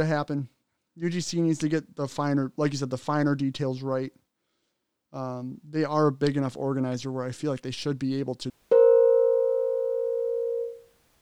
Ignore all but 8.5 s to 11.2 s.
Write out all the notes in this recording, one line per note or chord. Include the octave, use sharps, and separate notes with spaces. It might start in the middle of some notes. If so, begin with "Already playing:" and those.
A#4 C5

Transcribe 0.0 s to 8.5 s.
happen. UGC needs to get the finer, like you said, the finer details right. Um, they are a big enough organizer where I feel like they should be able to